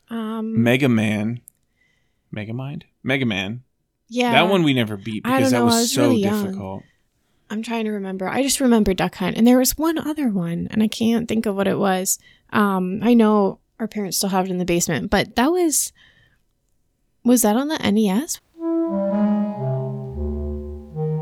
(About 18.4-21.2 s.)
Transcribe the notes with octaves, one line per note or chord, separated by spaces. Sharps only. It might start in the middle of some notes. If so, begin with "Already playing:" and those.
E4
G3
G#3
C3
D2
D#3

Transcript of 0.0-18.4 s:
Um, Mega Man. Mega Mind? Mega Man. yeah, That one we never beat because that was, was so really difficult. I'm trying to remember. I just remember Duck Hunt, and there was one other one, and I can't think of what it was. Um, I know our parents still have it in the basement, but that was. Was that on the NES?